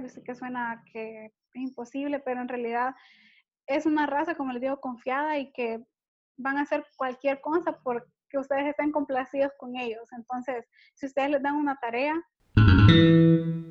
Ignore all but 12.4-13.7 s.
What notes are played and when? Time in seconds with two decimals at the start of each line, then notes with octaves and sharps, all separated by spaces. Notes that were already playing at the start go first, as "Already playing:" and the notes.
12.57 G#2
12.67 F#2
12.78 G#2
12.88 E3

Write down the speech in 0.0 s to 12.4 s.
Yo sé que suena que es imposible, pero en realidad es una raza, como les digo, confiada y que van a hacer cualquier cosa porque ustedes estén complacidos con ellos. Entonces, si ustedes les dan una tarea,